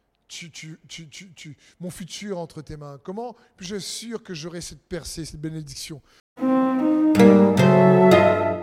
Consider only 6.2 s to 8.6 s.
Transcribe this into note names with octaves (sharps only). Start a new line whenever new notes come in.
C4
D#4
G#2 G3 A#3
C#3 F#3 A4 C5 E5
G2 F4 D#5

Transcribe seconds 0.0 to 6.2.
tu, tu, mon futur entre tes mains? Comment puis-je être sûr que j'aurai cette percée, cette bénédiction?